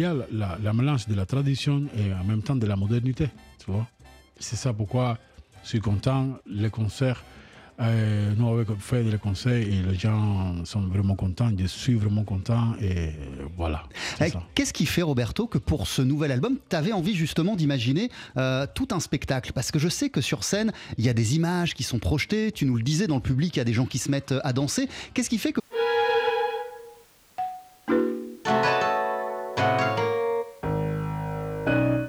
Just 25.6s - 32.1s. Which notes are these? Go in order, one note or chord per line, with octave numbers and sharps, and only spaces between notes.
A#4 B4 G#5
F#5
A#3 D4 E4 F#4 G#4 B4
C3 A3 F#4 A4
B4 C#5 D#5 A5
A4
A2 C3 D#5 F#5
C#5 F5
A#3
G#1
B1 C#4 D#4 D5 F#6 D#7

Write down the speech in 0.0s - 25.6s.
a la, la- la mélange de la tradition et en même temps de la modernité, tu vois. C'est ça pourquoi je suis content, les concerts, euh, nous avons fait des concerts et les gens sont vraiment contents, je suis vraiment content et voilà. Eh. Qu'est-ce qui fait, Roberto, que pour ce nouvel album, tu avais envie justement d'imaginer euh, tout un spectacle? Parce que je sais que sur scène, il y a des images qui sont projetées, tu nous le disais, dans le public, il y a des gens qui se mettent à danser. Qu'est-ce qui fait que